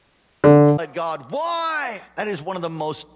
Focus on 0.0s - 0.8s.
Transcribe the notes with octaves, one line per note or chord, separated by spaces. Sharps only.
D3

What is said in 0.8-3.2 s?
at God, why? That is one of the most